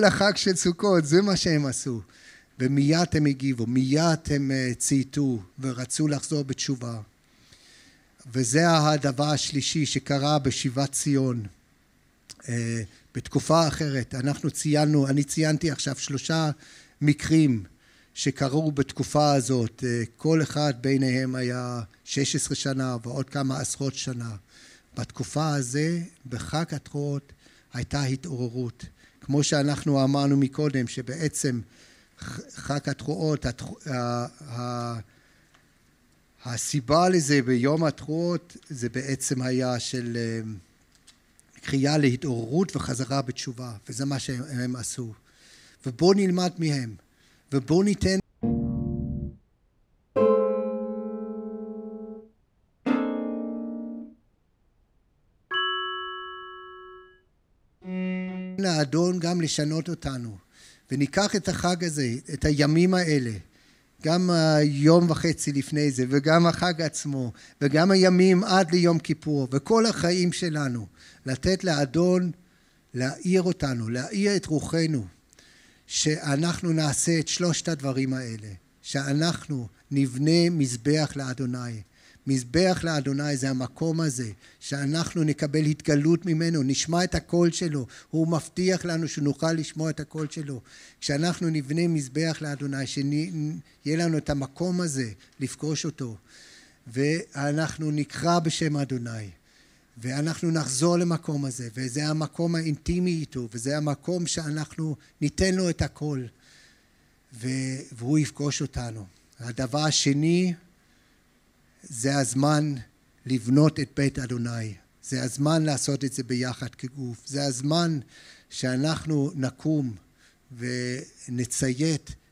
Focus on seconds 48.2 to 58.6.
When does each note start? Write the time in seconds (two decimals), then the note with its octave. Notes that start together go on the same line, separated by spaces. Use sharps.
48.43 D#1 C#2 A#2 A#3
50.16 G#3 A3 C5
52.86 A#3 C4 D4 D#4 G#4 A4
55.51 F#4 C#6 E6 G#6 F#7
57.85 F#3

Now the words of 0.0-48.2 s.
החג של סוכות, זה מה שהם עשו. ומיד הם הגיבו, מיד הם צייתו ורצו לחזור בתשובה. וזה הדבר השלישי שקרה בשיבת ציון. בתקופה אחרת, אנחנו ציינו, אני ציינתי עכשיו שלושה מקרים שקרו בתקופה הזאת, כל אחד ביניהם היה 16 שנה ועוד כמה עשרות שנה. בתקופה הזה, בחג התרועות, הייתה התעוררות. כמו שאנחנו אמרנו מקודם, שבעצם חג התרועות, הסיבה לזה ביום התרועות זה בעצם היה של קריאה להתעוררות וחזרה בתשובה, וזה מה שהם עשו. ובואו נלמד מהם, ובואו ניתן